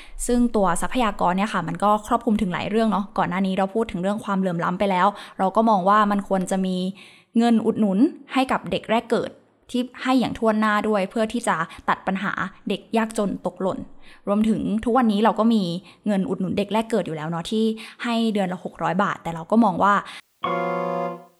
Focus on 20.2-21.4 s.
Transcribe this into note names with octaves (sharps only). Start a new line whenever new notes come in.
F3 F#3 B3 F4 F5 C#6